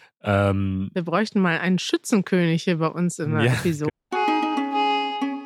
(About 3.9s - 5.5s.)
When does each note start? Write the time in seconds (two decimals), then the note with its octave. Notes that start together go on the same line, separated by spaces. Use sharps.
4.12 F#4 G#4
4.28 D#4
4.42 D#4
4.57 C#4
4.72 G#4
5.21 C#4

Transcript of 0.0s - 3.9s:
Ähm, wir bräuchten mal einen Schützenkönig hier bei uns in der ja, Episode.